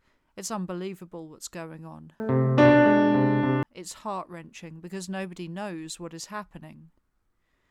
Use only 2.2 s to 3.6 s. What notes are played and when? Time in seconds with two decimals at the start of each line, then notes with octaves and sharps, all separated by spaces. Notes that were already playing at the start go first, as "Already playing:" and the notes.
Already playing: A3
2.29 C3
2.58 B2 D4
2.86 G#3
3.14 C3
3.43 C3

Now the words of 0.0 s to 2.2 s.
It's unbelievable what's going on.